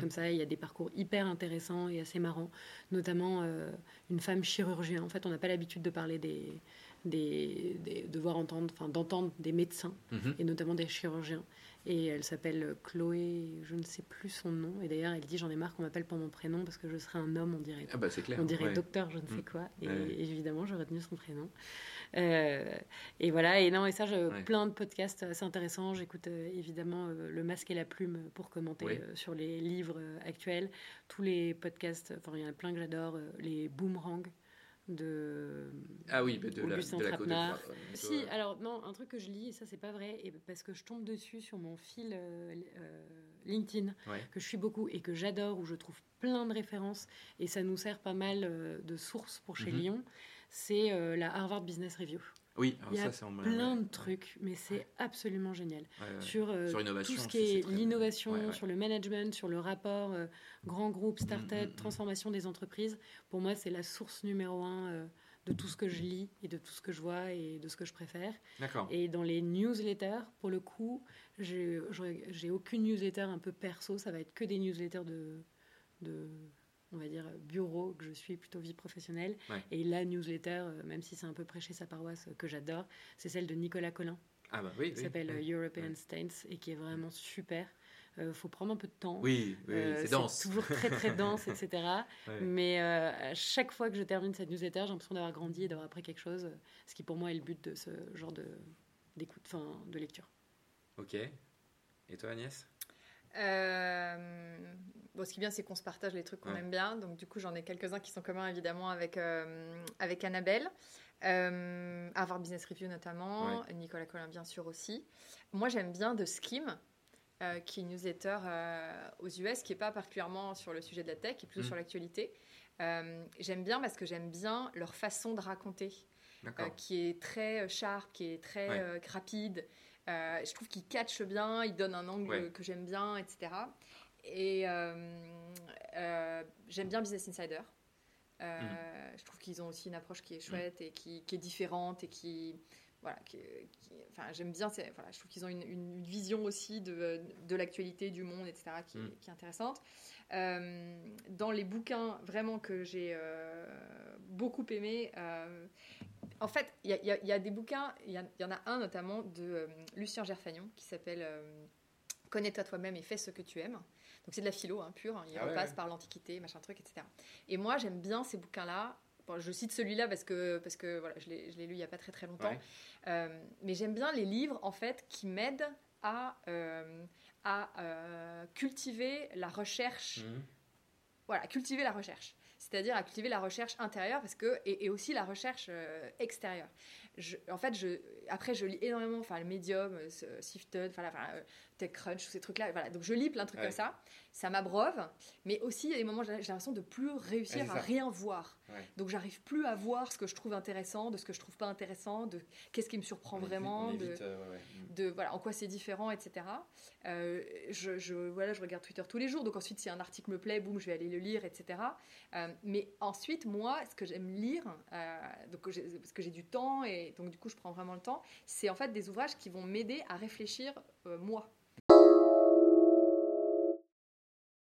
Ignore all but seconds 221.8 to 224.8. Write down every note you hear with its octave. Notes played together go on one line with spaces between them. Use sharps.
E4 F4 G#4 C#5 D#5 E5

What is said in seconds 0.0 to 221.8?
comme ça. Il y a des parcours hyper intéressants et assez marrants, notamment une femme chirurgien. En fait, on n'a pas l'habitude de parler des, des, de voir entendre, enfin d'entendre des médecins mm-hmm. et notamment des chirurgiens. Et elle s'appelle Chloé, je ne sais plus son nom. Et d'ailleurs, elle dit J'en ai marre qu'on m'appelle par mon prénom parce que je serais un homme, on dirait. Ah bah c'est clair. On dirait docteur, je ne sais mm. quoi. Et évidemment, j'ai retenu son prénom. et voilà et non, et ça, je, plein de podcasts assez intéressants. J'écoute euh, évidemment euh, Le Masque et la Plume pour commenter euh, sur les livres actuels. Tous les podcasts, enfin, il y en a plein que j'adore. les Boomerang de ah oui de la, de si alors non un truc que je lis et ça c'est pas vrai et parce que je tombe dessus sur mon fil LinkedIn que je suis beaucoup et que j'adore où je trouve plein de références et ça nous sert pas mal de sources pour chez mhm. Lyon c'est la Harvard Business Review oui, il y a ça, plein de trucs, mais c'est absolument génial. Sur, euh, tout ce qui est, l'innovation, sur le management, sur le rapport euh, grand groupe, start-up, mm, mm, mm. transformation des entreprises. Pour moi, c'est la source numéro un euh, de tout ce que je lis et de tout ce que je vois et de ce que je préfère. Et dans les newsletters, pour le coup, j'ai aucune newsletter un peu perso. Ça va être que des newsletters de, de on va dire, bureau que je suis, plutôt vie professionnelle. Et la newsletter, euh, même si c'est un peu prêcher sa paroisse, euh, que j'adore, c'est celle de Nicolas Collin. Ah bah oui, qui s'appelle euh, European States et qui est vraiment super. Il faut prendre un peu de temps. Oui, c'est dense. toujours très très dense, etc. Mais à chaque fois que je termine cette newsletter, j'ai l'impression d'avoir grandi et d'avoir appris quelque chose, ce qui pour moi est le but de ce genre de d'écoute, enfin de lecture. Ok. Et toi Agnès? Euh, bon, ce qui est bien, c'est qu'on se partage les trucs qu'on aime bien. Donc, du coup, j'en ai quelques-uns qui sont communs, évidemment, avec, euh, avec Annabelle. Euh, Harvard Business Review, notamment. Nicolas Collin, bien sûr, aussi. Moi, j'aime bien The Scheme, qui est une newsletter aux US, qui n'est pas particulièrement sur le sujet de la tech, qui est plutôt mm. sur l'actualité. j'aime bien parce que j'aime bien leur façon de raconter, qui est très sharp, qui est très rapide. Je trouve qu'ils catchent bien, ils donnent un angle que j'aime bien, etc. Et j'aime bien Business Insider. Euh, mm. Je trouve qu'ils ont aussi une approche qui est chouette et qui, est différente et qui, voilà, qui, enfin, j'aime bien. Voilà, je trouve qu'ils ont une, une, vision aussi de, de l'actualité, du monde, etc., qui, mm. qui est intéressante. Euh, dans les bouquins vraiment que j'ai euh, beaucoup aimé, en fait, il y, y, a des bouquins, il y, en a un notamment de Lucien Gerfagnon qui s'appelle Connais-toi toi-même et fais ce que tu aimes. Donc c'est de la philo hein, pure, hein. il ah repasse par l'Antiquité, machin truc, etc. Et moi j'aime bien ces bouquins-là. je cite celui-là parce que, parce que voilà, je l'ai lu il n'y a pas très très longtemps. Euh, mais j'aime bien les livres en fait qui m'aident à, euh, à euh, cultiver la recherche. Mmh. Voilà, cultiver la recherche c'est-à-dire à cultiver la recherche intérieure parce que, et, aussi la recherche euh, extérieure. Je, en fait, je, après, je lis énormément, enfin, le Medium, euh, Sifted, enfin, euh, TechCrunch, tous ces trucs-là. Voilà. Donc, je lis plein de trucs comme ça. Ça m'abreuve, mais aussi, il y a des moments où j'ai l'impression de plus réussir à rien voir. Donc, j'arrive plus à voir ce que je trouve intéressant, de ce que je trouve pas intéressant, de qu'est-ce qui me surprend vraiment, de, de, voilà, en quoi c'est différent, etc. je, je, voilà, je regarde Twitter tous les jours. Donc, ensuite, si un article me plaît, boum, je vais aller le lire, etc. mais ensuite, moi, ce que j'aime lire, donc, parce que j'ai du temps et donc, du coup, je prends vraiment le temps, c'est en fait des ouvrages qui vont m'aider à réfléchir moi.